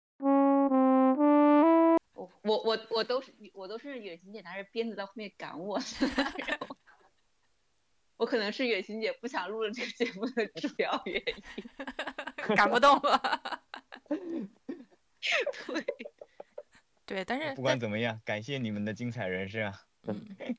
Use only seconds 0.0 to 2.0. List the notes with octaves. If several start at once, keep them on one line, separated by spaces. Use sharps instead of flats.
C#4
C4
D4
E4